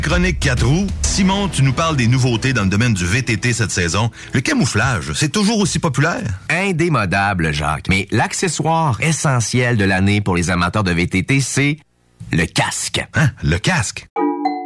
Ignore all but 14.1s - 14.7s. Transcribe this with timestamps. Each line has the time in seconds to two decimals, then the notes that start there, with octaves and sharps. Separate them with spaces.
14.16 D4 F4 A4 C5 G#5
14.45 F#5